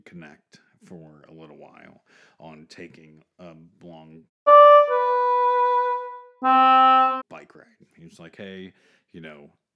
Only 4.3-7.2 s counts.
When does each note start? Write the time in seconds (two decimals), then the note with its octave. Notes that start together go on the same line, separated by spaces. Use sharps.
4.47 D5
4.90 B4
6.44 C4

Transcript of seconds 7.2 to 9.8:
bike ride. He was like, "Hey, you know,